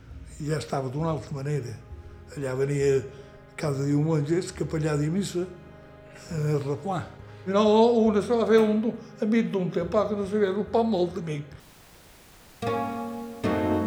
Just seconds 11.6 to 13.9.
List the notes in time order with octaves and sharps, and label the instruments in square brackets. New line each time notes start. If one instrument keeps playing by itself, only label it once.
[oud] A#3 C#4
[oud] F#2 F#3 A3 [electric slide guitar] A#3 C4 D#4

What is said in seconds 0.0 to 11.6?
I ja estava d'una altra manera. Allà venia cada diumenge el capellà de missa en el replà. No, una se va fer un amic d'un tempoc que no sabia, un poc molt amic,